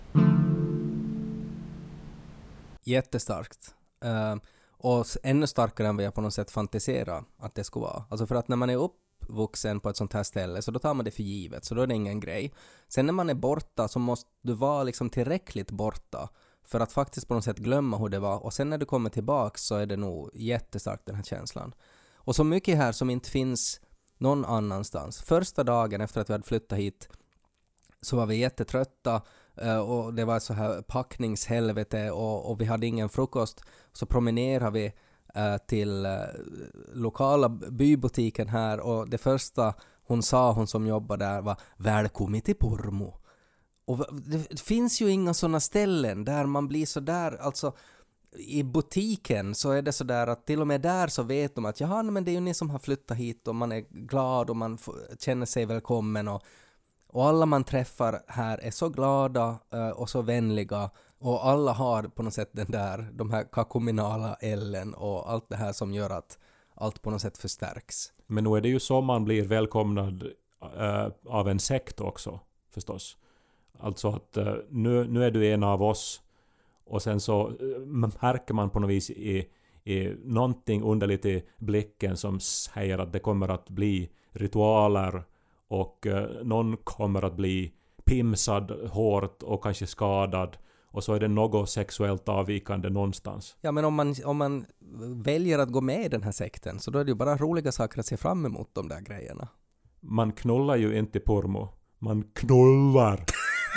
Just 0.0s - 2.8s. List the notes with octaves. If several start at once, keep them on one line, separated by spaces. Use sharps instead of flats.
D3 D#3 F3 A3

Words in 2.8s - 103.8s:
Jättestarkt. Uh, och ännu starkare än vad jag på något sätt fantiserar att det skulle vara. Alltså för att när man är uppvuxen på ett sånt här ställe så då tar man det för givet, så då är det ingen grej. Sen när man är borta så måste du vara liksom tillräckligt borta för att faktiskt på något sätt glömma hur det var och sen när du kommer tillbaks så är det nog jättestarkt den här känslan. Och så mycket här som inte finns någon annanstans. Första dagen efter att vi hade flyttat hit så var vi jättetrötta eh, och det var så här packningshelvete och, och vi hade ingen frukost. Så promenerade vi eh, till eh, lokala bybutiken här och det första hon sa, hon som jobbade där, var ”Välkommen till Pormo”. Och det finns ju inga sådana ställen där man blir sådär, alltså i butiken så är det sådär att till och med där så vet de att jaha, men det är ju ni som har flyttat hit och man är glad och man känner sig välkommen och, och alla man träffar här är så glada eh, och så vänliga och alla har på något sätt den där, de här kakominala ellen och allt det här som gör att allt på något sätt förstärks. Men nu är det ju så man blir välkomnad eh, av en sekt också, förstås. Alltså att eh, nu, nu är du en av oss och sen så eh, märker man på något vis i, i någonting underligt i blicken som säger att det kommer att bli ritualer och eh, någon kommer att bli pimsad hårt och kanske skadad och så är det något sexuellt avvikande någonstans. Ja, men om man, om man väljer att gå med i den här sekten så då är det ju bara roliga saker att se fram emot de där grejerna. Man knullar ju inte Pormo. Man knullar!